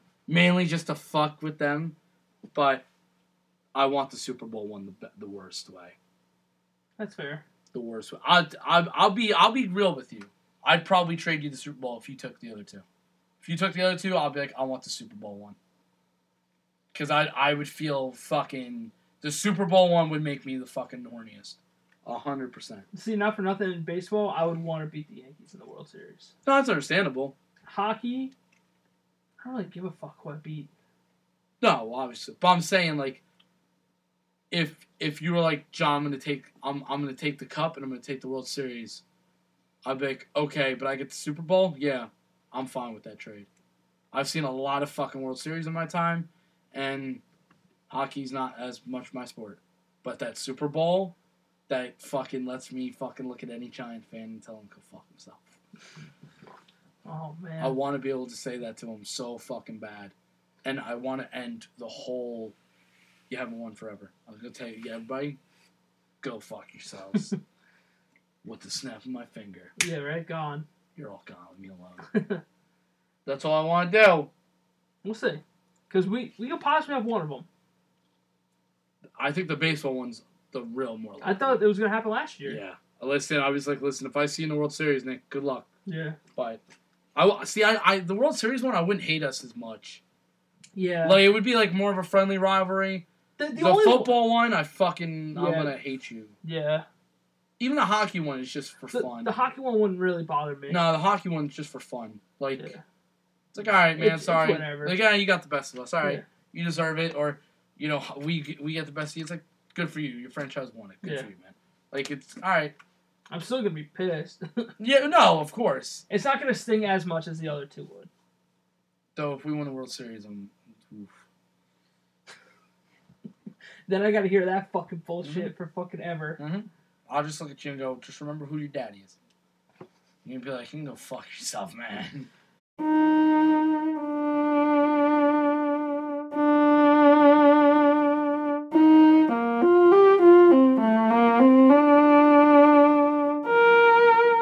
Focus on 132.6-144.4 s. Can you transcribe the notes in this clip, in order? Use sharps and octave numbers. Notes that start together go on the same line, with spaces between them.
D#4
D4
D4
D#4
A#3
F4
G4
F4
C4
A3
A#3
C4
D4
A#4